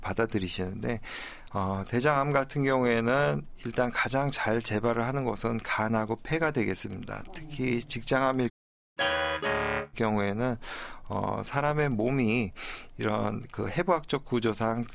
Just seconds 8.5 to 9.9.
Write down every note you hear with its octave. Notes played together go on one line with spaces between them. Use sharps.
D#2 B4 C#5 F5 G5 G#6
D2 A2 G#4 C#5 D#5